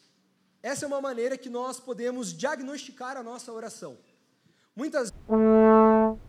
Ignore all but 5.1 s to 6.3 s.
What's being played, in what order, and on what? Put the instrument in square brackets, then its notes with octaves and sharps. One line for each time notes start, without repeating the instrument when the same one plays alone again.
[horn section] A3